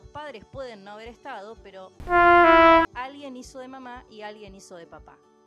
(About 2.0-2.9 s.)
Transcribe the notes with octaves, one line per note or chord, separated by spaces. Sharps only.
F4
E4